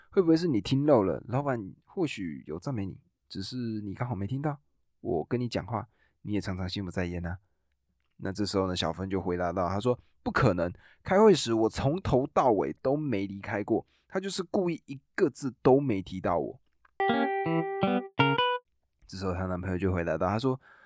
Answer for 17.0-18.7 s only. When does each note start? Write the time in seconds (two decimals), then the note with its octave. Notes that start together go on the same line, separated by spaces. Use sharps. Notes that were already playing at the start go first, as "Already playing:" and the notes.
Already playing: G4
17.09 A#3 C#4
17.46 E3
17.83 G3 B3
18.19 C#3 A#4
18.38 B4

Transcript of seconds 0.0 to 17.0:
会不会是你听漏了？老板或许有赞美你，只是你刚好没听到。我跟你讲话，你也常常心不在焉呐。”那这时候呢，小芬就回答到：“他说。”不可能！开会时我从头到尾都没离开过，他就是故意一个字都没提到我。